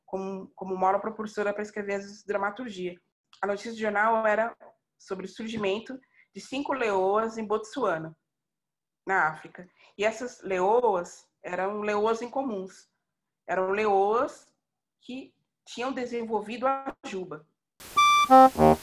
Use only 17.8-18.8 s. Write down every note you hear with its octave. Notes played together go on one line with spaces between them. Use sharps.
D6
C4
D#2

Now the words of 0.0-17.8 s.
como, como uma propulsora para escrever as dramaturgia. A notícia de jornal era sobre o surgimento de cinco leoas em Botsuana, na África. E essas leoas eram leoas incomuns. Eram leoas que tinham desenvolvido a juba.